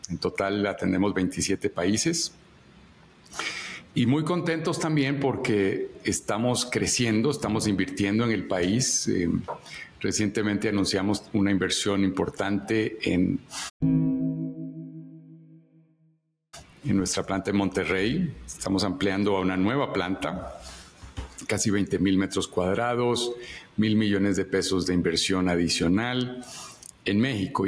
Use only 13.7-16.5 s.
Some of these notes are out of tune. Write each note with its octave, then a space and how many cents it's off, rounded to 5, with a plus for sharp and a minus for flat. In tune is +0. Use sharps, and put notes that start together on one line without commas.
E3 -45 C4 +10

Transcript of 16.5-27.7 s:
en nuestra planta en Monterrey. Estamos ampliando a una nueva planta casi 20 mil metros cuadrados, mil millones de pesos de inversión adicional en México.